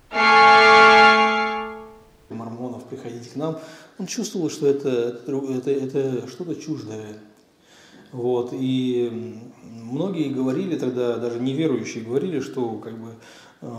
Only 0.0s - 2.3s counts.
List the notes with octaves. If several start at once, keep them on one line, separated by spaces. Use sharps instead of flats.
A3 G#5 C#6 D6 F6 C7